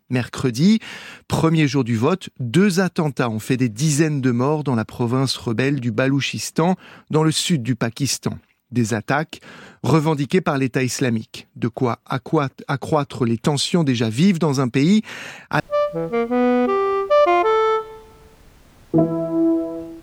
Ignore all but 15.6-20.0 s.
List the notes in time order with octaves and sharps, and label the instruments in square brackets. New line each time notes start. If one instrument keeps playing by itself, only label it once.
[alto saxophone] D5
E3
A#3
B3
G4
D5
F4
A4
[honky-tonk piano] E3 E4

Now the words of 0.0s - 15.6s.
Mercredi, premier jour du vote, deux attentats ont fait des dizaines de morts dans la province rebelle du Balouchistan, dans le sud du Pakistan. Des attaques revendiquées par l'État islamique. De quoi accroître les tensions déjà vives dans un pays à